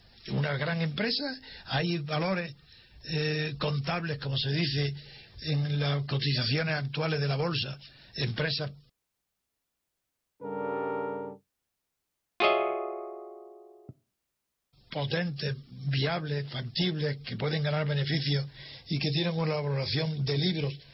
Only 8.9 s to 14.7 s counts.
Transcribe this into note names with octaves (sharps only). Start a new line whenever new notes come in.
G2 C#3 G3 A4 A#4
F4 F#4 G#4 C#5 D#5 E5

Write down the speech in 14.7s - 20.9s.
potentes, viables, factibles, que pueden ganar beneficios y que tienen una valoración de libros